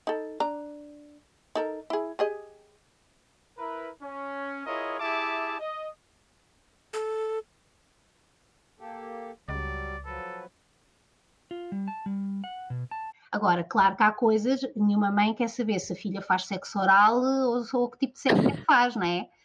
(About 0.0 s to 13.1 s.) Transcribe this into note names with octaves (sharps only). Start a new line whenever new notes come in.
D#4 A4
D4 A#5
D#4 A4 A#4
E4 G#4
G4 G#4 D#5
E4 A#4 B4
C#4
E4 F4 G#4 A#4 C#5 D#5
E4 G4 G#4 E5 A5 D6
D#5
A4
A#3 G4 A4
C#2 F#3 G3 D5
F3 F#3 A4 B4
F4
G3
A5
G3
F#5
B2
A5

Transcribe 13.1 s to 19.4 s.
Agora, claro que há coisas, nenhuma mãe quer saber se a filha faz sexo oral ou, ou que tipo de sexo é que faz, não é?